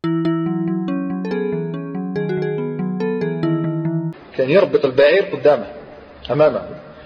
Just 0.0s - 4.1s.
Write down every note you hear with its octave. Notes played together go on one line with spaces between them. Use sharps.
E3 E4
E3 E4
F#3
F#3
C#4
F#3
A4
B3 G#4
E3
C#4
F#3
D#3 G#4
F#4
D#3 G#4
B3
F#3
B3 A4
E3 G#4
D#3 E4
D#3
E3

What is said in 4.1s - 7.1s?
كان يربط البعير قدامه أمامه.